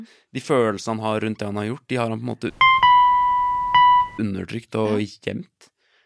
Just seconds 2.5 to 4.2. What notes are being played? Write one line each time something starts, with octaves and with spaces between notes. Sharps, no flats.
C6
B5
B5